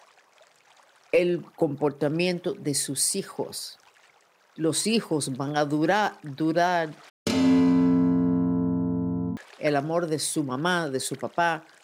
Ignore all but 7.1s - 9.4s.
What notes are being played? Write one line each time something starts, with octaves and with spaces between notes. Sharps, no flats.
F2 A2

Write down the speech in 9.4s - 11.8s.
el amor de su mamá, de su papá,